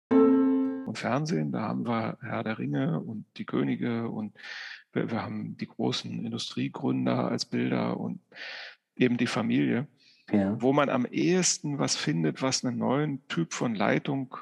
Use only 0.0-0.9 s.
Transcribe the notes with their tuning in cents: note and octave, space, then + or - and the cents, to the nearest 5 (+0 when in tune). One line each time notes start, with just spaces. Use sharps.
C4 +25 A4 +0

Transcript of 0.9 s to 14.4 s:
und Fernsehen. Da haben wir Herr der Ringe und die Könige und wir, wir haben die großen Industriegründer als Bilder und eben die Familie. Ja. Wo man am ehesten was findet, was einen neuen Typ von Leitung